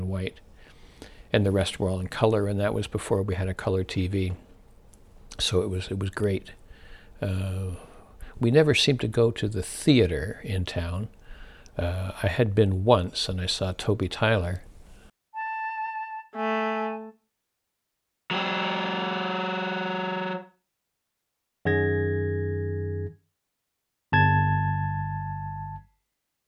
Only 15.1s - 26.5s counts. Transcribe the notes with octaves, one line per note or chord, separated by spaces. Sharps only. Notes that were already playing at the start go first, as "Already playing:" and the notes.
A5
A3 G#5
F#3 G4
F#2 D#3 G#4 G#6 A#6
G1 A5 G#6